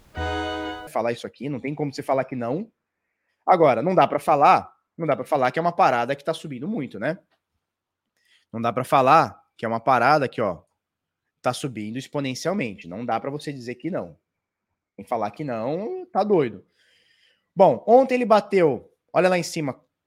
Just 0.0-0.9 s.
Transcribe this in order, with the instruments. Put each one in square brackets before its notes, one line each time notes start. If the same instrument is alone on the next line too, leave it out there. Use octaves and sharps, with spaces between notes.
[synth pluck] E2 A#6 E7 [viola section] D#4 G#4 [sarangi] B4 [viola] F#5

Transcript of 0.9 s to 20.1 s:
Falar isso aqui, não tem como você falar que não. Agora, não dá para falar, não dá para falar que é uma parada que está subindo muito, né? Não dá para falar que é uma parada que, ó, tá subindo exponencialmente. Não dá para você dizer que não. Quem falar que não, tá doido. Bom, ontem ele bateu Olha lá em cima,